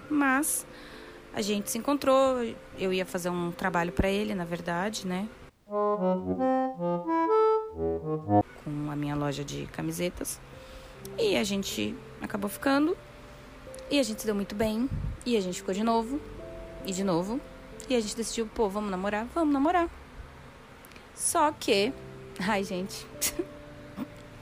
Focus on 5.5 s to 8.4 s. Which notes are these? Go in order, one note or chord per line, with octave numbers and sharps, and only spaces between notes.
G#3
F#3
F#2
C4
F3
E4
A4
E2
D#3
G#2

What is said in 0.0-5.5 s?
Mas a gente se encontrou, eu ia fazer um trabalho para ele, na verdade, né,